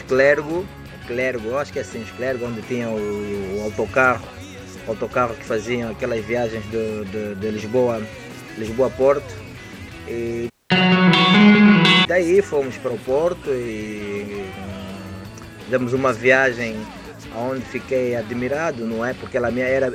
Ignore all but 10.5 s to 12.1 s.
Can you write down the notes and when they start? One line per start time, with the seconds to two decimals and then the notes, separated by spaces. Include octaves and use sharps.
10.72 F#3
10.92 F#3
11.07 E3
11.13 F#3
11.34 G#3
11.55 G#3
11.66 F#3
11.76 E3
11.85 F#3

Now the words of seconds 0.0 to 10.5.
clergo, clergo, acho que é assim, os clergo, onde tinha o, o autocarro, o autocarro que faziam aquelas viagens de, de, de Lisboa, Lisboa Porto. E